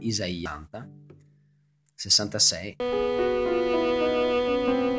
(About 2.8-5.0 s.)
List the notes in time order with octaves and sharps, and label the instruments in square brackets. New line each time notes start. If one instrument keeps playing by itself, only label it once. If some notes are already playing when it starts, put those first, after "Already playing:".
Already playing: [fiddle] B3
[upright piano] G#4
F#4
F4
E4
D#4
C#4
C4